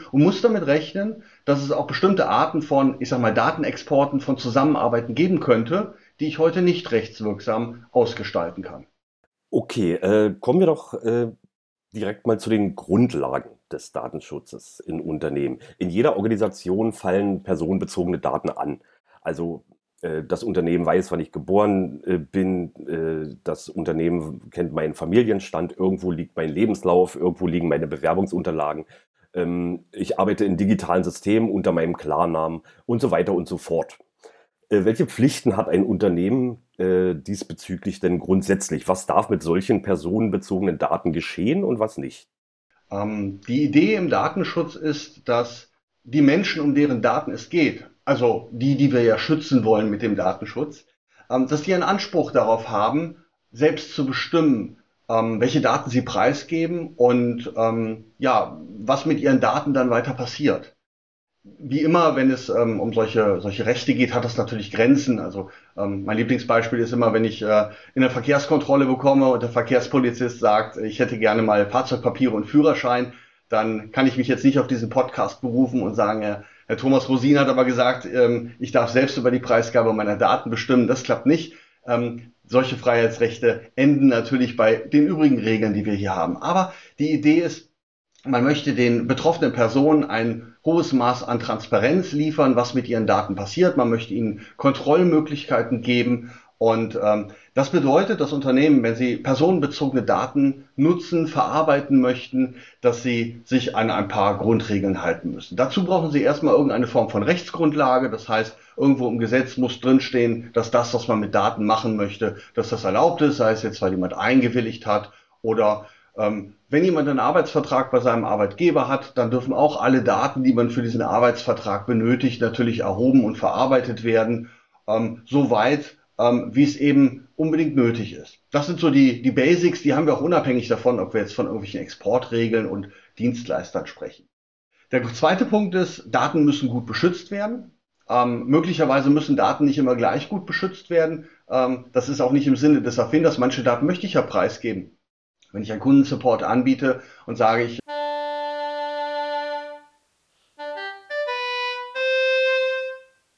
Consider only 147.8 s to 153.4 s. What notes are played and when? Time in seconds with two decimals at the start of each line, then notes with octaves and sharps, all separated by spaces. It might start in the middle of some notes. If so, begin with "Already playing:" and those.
147.89 D4
150.59 D4
150.77 G4
151.10 D5
151.28 B4
151.96 C5